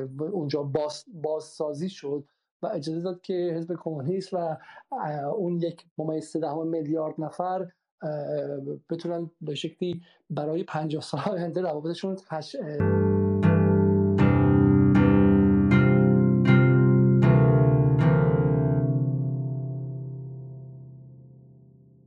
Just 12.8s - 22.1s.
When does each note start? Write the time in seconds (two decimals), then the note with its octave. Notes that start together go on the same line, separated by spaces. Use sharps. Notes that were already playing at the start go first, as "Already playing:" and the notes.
Already playing: G2 E3 A3
13.43 G2 E3 A3
14.18 E2 C3 G3 D4
14.94 E2 C3 G3 D4
15.71 C3 G3 C4 F4 C5
16.45 C3 G3 C4 F4 C5
17.22 D2 C3 E3 A#3
17.99 D2 C3 E3 A#3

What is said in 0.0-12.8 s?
اونجا باز بازسازی شد. و اجازه داد که حزب کمونیست و اون یک ممیز دهم میلیارد نفر بتونن به شکلی برای 50 سال آینده روابطشون